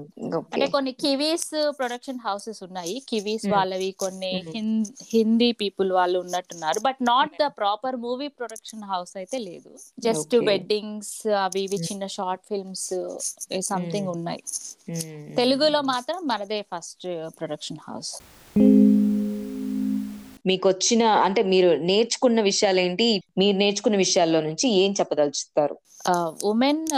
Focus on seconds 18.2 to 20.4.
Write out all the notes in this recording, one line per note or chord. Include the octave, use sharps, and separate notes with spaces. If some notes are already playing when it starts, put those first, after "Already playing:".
G#3 C4